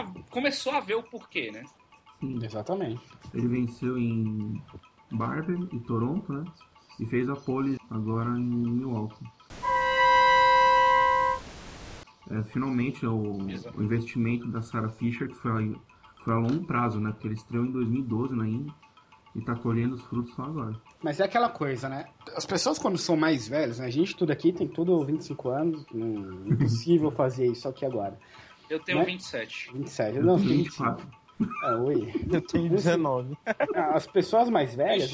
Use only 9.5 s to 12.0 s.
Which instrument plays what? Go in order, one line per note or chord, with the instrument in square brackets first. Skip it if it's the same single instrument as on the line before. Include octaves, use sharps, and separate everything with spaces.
[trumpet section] C5 B5